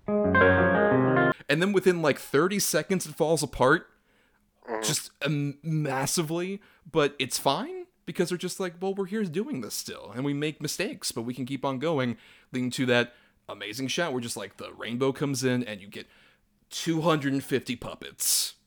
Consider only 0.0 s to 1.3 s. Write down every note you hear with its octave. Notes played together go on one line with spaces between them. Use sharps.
G#3
F#2
C5
F#2 A#4 C#5
F3
G#3
C3
D#3
F4